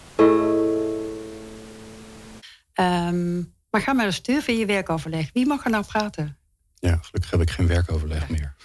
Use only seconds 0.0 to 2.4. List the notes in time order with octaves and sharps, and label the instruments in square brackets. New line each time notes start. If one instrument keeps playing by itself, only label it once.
[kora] A2 A3 G#4 D#5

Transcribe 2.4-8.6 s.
Ehm, maar ga maar eens durven in je werkoverleg. Wie mag er nou praten? Ja, gelukkig heb ik geen werkoverleg meer.